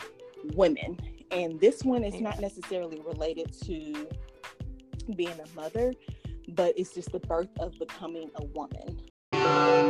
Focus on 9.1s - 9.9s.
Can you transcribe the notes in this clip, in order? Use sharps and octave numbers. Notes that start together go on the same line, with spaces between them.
D3 G4
B4
B4
B4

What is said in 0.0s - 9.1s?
women. And this one is not necessarily related to being a mother, but it's just the birth of becoming a woman.